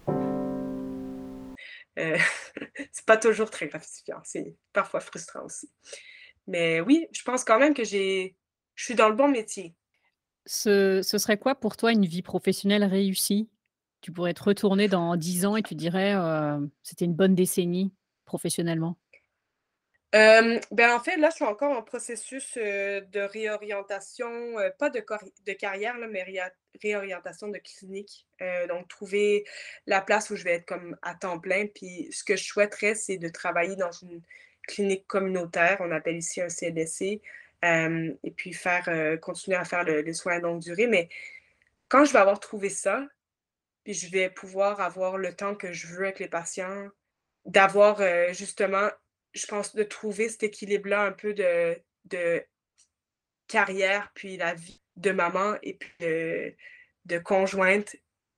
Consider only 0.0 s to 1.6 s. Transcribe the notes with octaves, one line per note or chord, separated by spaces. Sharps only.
D3 G3 C4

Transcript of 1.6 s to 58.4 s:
c'est pas toujours très gratifiant, c'est parfois frustrant aussi. Mais oui, je pense quand même que j'ai, je suis dans le bon métier. Ce, ce serait quoi pour toi une vie professionnelle réussie? Tu pourrais te retourner dans 10 ans et tu dirais euh, c'était une bonne décennie professionnellement? Euh, ben en fait, là, je suis encore en processus euh, de réorientation, pas de, carrière, là, mais réorientation de clinique. donc, trouver la place où je vais être comme à temps plein. Puis, ce que je souhaiterais, c'est de travailler dans une clinique communautaire, on appelle ici un CLSC, et puis faire, continuer à faire le, les soins à longue durée. Mais quand je vais avoir trouvé ça, puis je vais pouvoir avoir le temps que je veux avec les patients, d'avoir euh, justement, je pense, de trouver cet équilibre-là un peu de, de carrière, puis la vie de maman et puis de, conjointe,